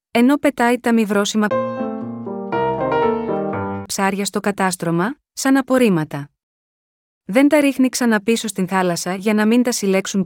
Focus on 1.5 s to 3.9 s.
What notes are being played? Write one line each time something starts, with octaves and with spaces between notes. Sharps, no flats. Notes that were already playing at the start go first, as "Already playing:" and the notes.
A#2 C5
A3 C4
A#2
G3 A#3
C2 A#4
C3 D#3 C5
A#4
D#2 A4
D#3 G3
G2